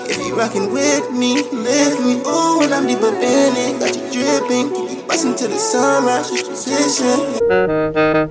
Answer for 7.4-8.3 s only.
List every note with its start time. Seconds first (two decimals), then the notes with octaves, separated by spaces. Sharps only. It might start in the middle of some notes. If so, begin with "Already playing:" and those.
Already playing: A#4
7.50 F#3
7.67 D#3
7.96 D#3
8.14 D#3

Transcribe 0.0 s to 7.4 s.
If you rockin' with me, lift me. Ooh, when I'm deep up in it. Got you dripping, keep you bustin' to the sunrise, just position.